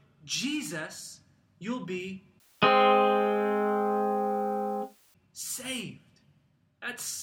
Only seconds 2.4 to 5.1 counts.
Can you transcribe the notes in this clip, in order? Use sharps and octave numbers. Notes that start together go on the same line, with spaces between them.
G#3 C4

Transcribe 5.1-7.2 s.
saved. That